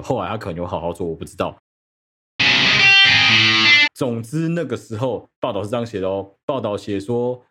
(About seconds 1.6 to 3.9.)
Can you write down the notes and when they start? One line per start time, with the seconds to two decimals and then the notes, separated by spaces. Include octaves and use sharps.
2.40 B1 C#3
2.63 C3 G#3
2.80 G4
3.05 C4 G#4
3.29 A2
3.65 D4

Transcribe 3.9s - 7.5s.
总之那个时候报道是这样写的哦，报道写说。